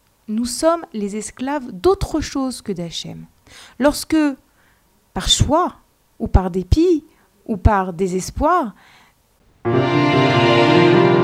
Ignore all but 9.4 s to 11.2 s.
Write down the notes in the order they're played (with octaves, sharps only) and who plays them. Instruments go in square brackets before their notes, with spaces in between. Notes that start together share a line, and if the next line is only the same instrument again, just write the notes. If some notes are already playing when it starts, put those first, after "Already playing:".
[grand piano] A#2
[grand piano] C3 [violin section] D4 F4 A#4 D5
[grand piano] D3
C3
A#2
D#3
F3
G3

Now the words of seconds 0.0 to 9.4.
nous sommes les esclaves d'autre chose que d'Hachem. Lorsque, par choix, ou par dépit, ou par désespoir,